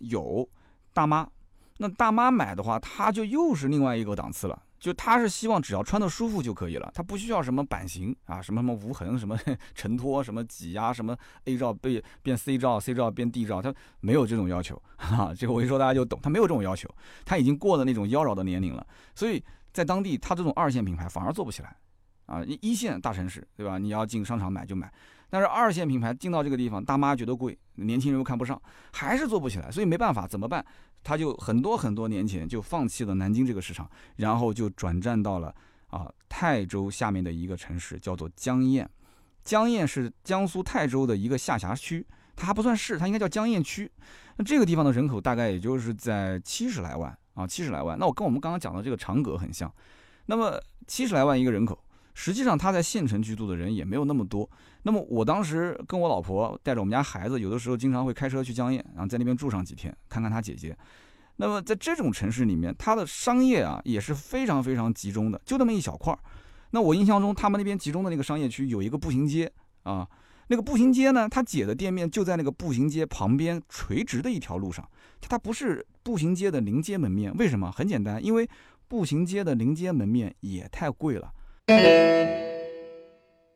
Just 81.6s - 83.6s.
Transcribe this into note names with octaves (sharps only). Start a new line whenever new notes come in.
A3
F#3
E3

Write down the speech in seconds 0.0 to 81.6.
有大妈。那大妈买的话，她就又是另外一个档次了。就他是希望只要穿的舒服就可以了，他不需要什么版型啊，什么什么无痕，什么 承托，什么挤压，什么 A 照被变 C 照，C 照变 D 照，他没有这种要求啊。这个我一说大家就懂，他没有这种要求，他已经过了那种妖娆的年龄了，所以在当地他这种二线品牌反而做不起来啊。一一线大城市对吧？你要进商场买就买，但是二线品牌进到这个地方，大妈觉得贵，年轻人又看不上，还是做不起来，所以没办法，怎么办？他就很多很多年前就放弃了南京这个市场，然后就转战到了啊泰州下面的一个城市，叫做江堰。江堰是江苏泰州的一个下辖区，它还不算市，它应该叫江堰区。那这个地方的人口大概也就是在七十来万啊，七十来万。那我跟我们刚刚讲的这个长葛很像。那么七十来万一个人口，实际上他在县城居住的人也没有那么多。那么我当时跟我老婆带着我们家孩子，有的时候经常会开车去江堰，然后在那边住上几天，看看他姐姐。那么在这种城市里面，它的商业啊也是非常非常集中的，就那么一小块儿。那我印象中，他们那边集中的那个商业区有一个步行街啊，那个步行街呢，他姐的店面就在那个步行街旁边垂直的一条路上，它不是步行街的临街门面。为什么？很简单，因为步行街的临街门面也太贵了。